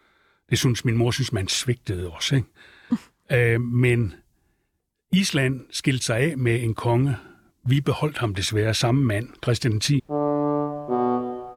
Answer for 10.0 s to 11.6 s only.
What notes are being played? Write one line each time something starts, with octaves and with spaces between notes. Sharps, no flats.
D3
B2